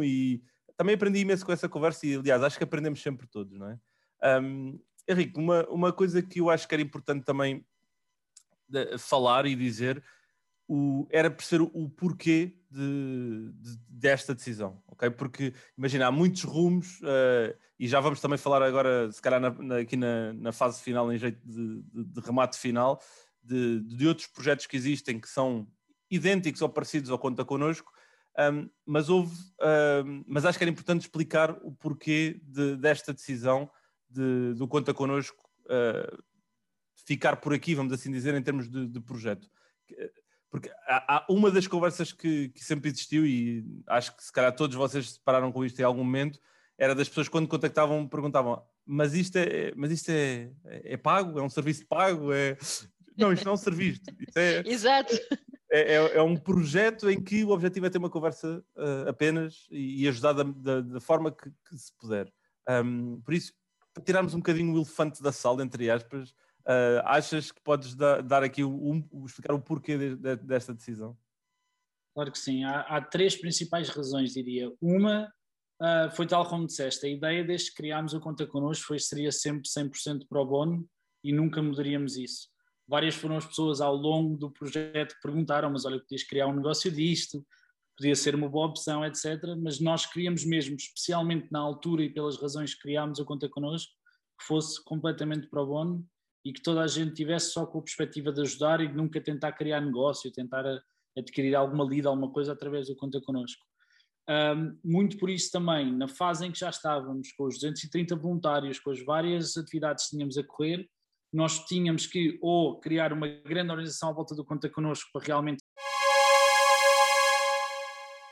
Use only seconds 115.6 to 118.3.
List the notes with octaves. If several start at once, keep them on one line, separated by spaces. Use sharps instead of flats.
C#5 G#5 C6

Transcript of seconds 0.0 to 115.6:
e também aprendi imenso com essa conversa e, aliás, acho que aprendemos sempre todos, não é? Um, Henrique, uma, uma coisa que eu acho que era importante também de, falar e dizer o, era perceber o, o porquê de, de, desta decisão, ok? Porque, imagina, há muitos rumos uh, e já vamos também falar agora, se calhar na, na, aqui na, na, fase final, em jeito de, de remate final, de, outros projetos que existem que são idênticos ou parecidos ao Conta Connosco, um, mas houve, um, mas acho que era importante explicar o porquê desta decisão de, do Conta Connosco uh, ficar por aqui, vamos assim dizer, em termos de projeto. Porque há, há, uma das conversas que, que, sempre existiu, e acho que se calhar todos vocês se pararam com isto em algum momento, era das pessoas quando contactavam perguntavam mas isto é, mas isto é, é, pago? É um serviço pago? É... Não, isto não é um serviço. É, Exato. É, é, é, um projeto em que o objetivo é ter uma conversa uh, apenas e, e ajudar da, da, da forma que, que, se puder. Um, por isso, para tirarmos um bocadinho o elefante da sala, entre aspas, uh, achas que podes dar, dar aqui um, explicar o porquê de, de, desta decisão? Claro que sim. Há, há três principais razões, diria. Uma uh, foi tal como disseste, a ideia desde que criámos a conta connosco foi seria sempre 100% pro bono e nunca mudaríamos isso. Várias foram as pessoas ao longo do projeto que perguntaram, mas olha, podias criar um negócio disto, podia ser uma boa opção, etc. Mas nós queríamos mesmo, especialmente na altura e pelas razões que criámos a conta connosco, que fosse completamente pro bono e que toda a gente tivesse só com a perspectiva de ajudar e de nunca tentar criar negócio, tentar adquirir alguma lida, alguma coisa através da conta connosco. Um, muito por isso também, na fase em que já estávamos com os 230 voluntários, com as várias atividades que tínhamos a correr, nós tínhamos que ou criar uma grande organização à volta do Conta Connosco para realmente